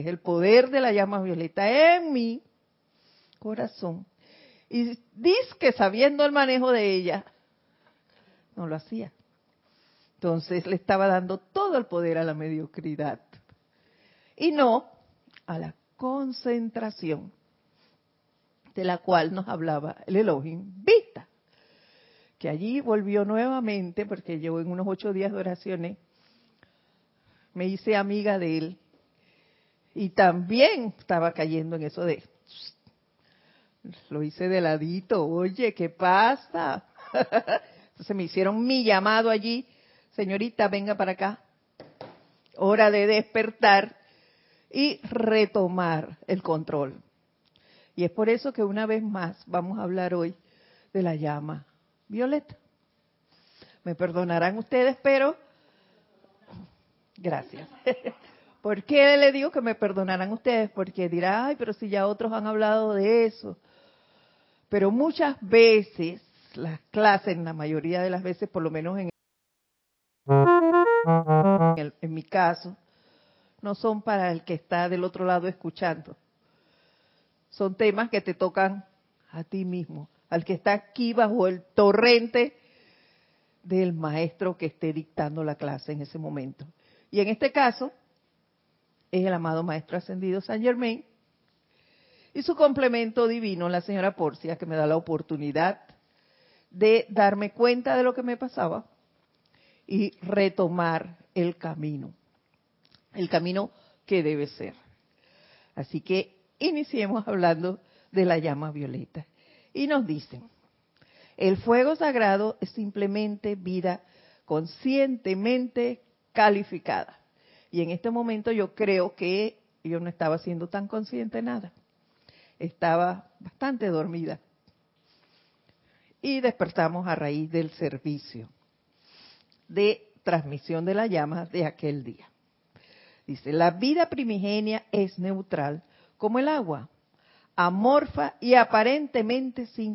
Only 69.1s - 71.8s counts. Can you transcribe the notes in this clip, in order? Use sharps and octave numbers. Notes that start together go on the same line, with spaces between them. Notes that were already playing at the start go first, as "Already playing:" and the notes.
C#3
F4
E4
F4
A#4
E3
D#3
G3
E3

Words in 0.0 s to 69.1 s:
es el poder de la llama violeta en mi corazón, y dice que sabiendo el manejo de ella, no lo hacía. Entonces le estaba dando todo el poder a la mediocridad y no a la concentración de la cual nos hablaba el Elohim Vista, que allí volvió nuevamente, porque llevo en unos ocho días de oraciones, me hice amiga de él y también estaba cayendo en eso de, lo hice de ladito, oye, ¿qué pasa? Entonces me hicieron mi llamado allí, señorita, venga para acá. Hora de despertar y retomar el control. Y es por eso que una vez más vamos a hablar hoy de la llama violeta. Me perdonarán ustedes, pero gracias. ¿Por qué le digo que me perdonarán ustedes? Porque dirá, ay, pero si ya otros han hablado de eso. Pero muchas veces las clases, la mayoría de las veces, por lo menos en,